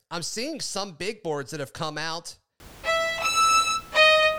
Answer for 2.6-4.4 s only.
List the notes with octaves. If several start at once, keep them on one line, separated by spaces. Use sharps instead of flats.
E5
E6
D#5